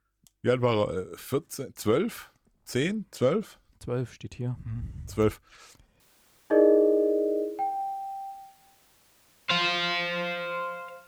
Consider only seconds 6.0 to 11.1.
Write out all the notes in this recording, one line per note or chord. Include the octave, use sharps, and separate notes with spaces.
D#4 E4 G#4 A#4 D5 D#5
G5
C5 F5